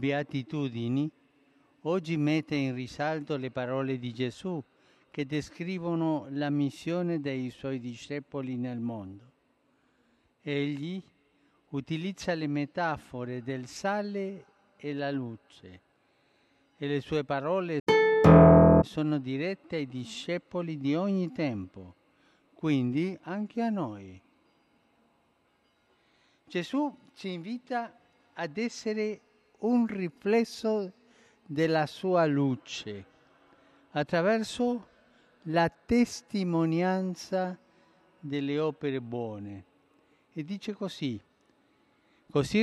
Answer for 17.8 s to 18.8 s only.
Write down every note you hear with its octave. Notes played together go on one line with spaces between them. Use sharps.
A4
E1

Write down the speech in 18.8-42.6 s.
sono dirette ai discepoli di ogni tempo, quindi anche a noi. Gesù ci invita ad essere un riflesso della sua luce attraverso la testimonianza delle opere buone. E dice così, così